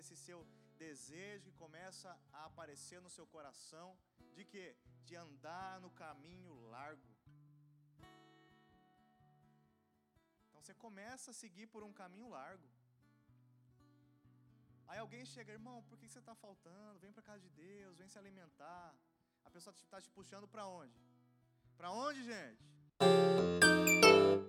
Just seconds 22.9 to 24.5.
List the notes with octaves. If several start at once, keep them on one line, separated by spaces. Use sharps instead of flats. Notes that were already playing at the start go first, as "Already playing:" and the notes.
C#3 F3 G4
F2
F2 D#4 D6 G6
D7
G2 E3 A4